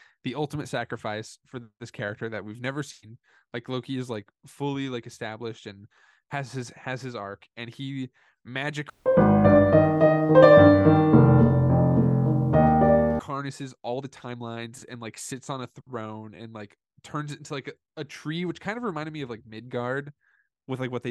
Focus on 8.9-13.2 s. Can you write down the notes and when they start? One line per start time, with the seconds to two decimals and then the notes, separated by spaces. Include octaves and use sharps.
9.06 C5
9.17 G#1 B4
9.45 G2 D5
9.72 D#3 D#5
10.01 D#3 D#5
10.29 D#3
10.35 C5
10.42 D5
10.57 G2
10.85 D#3
11.13 F1
11.41 F1
11.70 F2
11.97 F1
12.26 D#3
12.53 D#2 D#5
12.81 G3 D5